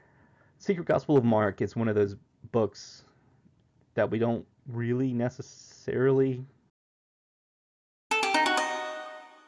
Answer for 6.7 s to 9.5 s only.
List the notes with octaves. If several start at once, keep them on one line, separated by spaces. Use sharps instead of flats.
A4
G4
D#4
F#4
D#5